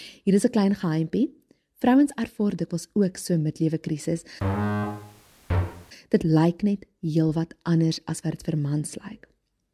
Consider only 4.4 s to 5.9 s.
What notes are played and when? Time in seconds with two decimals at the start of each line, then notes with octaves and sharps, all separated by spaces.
4.41 G2
4.53 G#2
5.50 F2